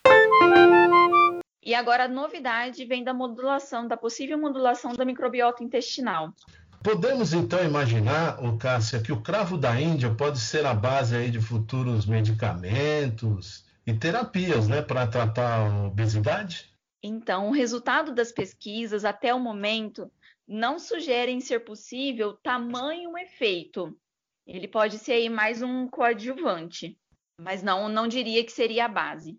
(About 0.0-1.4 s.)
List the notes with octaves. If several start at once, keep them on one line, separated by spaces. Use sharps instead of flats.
C5
A4 A6
C6
F4
G5
F4
A5
C6
D6